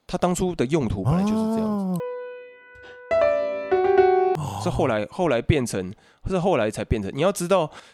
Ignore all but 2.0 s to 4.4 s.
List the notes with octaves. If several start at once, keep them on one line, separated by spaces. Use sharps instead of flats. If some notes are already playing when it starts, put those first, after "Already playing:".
Already playing: B4
E5
D5
F#4
G4
F#4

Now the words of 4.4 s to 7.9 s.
哦是后来后来变成，是后来才变成。你要知道，